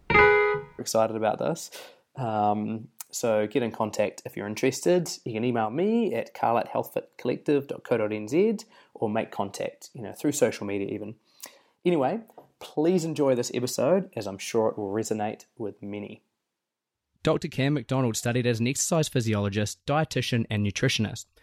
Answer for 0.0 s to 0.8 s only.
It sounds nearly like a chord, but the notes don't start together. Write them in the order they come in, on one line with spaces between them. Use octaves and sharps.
A#4 G#4 B4